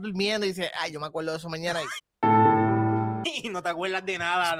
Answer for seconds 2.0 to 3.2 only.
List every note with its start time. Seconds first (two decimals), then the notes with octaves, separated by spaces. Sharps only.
2.23 A2 A4
2.45 A2
2.68 G3
2.91 G3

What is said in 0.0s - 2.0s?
durmiendo y dices, ay, yo me acuerdo de eso mañana.